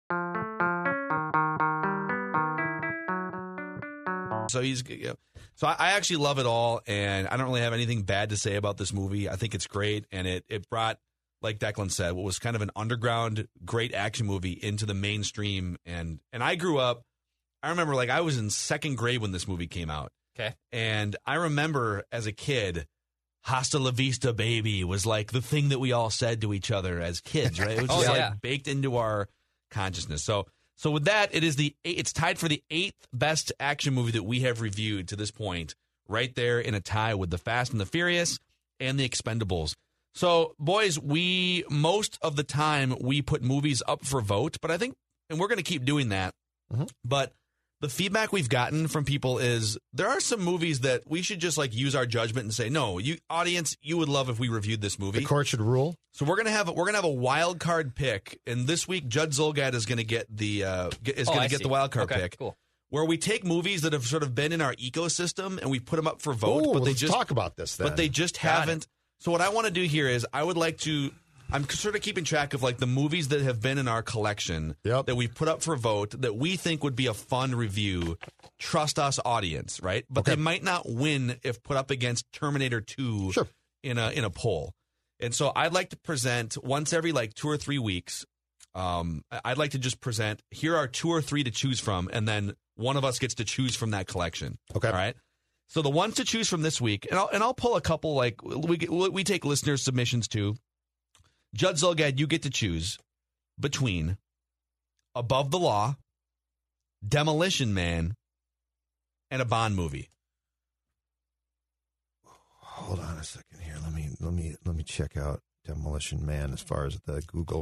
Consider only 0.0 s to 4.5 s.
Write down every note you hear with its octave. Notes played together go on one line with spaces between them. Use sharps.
F3
A3
F3
C#4
D#3
D#3
D#3
G3
B3
D#3
E4
E4
F#3
F#3
D4
D4
F#3
A2